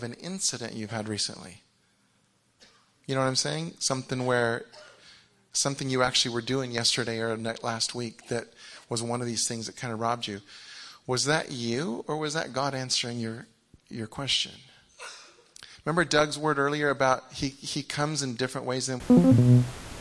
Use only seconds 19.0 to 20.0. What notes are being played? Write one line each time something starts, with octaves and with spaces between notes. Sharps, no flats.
B3
F3
C4
A#2
B2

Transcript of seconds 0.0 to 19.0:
an incident you've had recently. You know what I'm saying? Something where, something you actually were doing yesterday or last week that was one of these things that kind of robbed you. Was that you or was that God answering your, your question? Remember Doug's word earlier about he, he comes in different ways than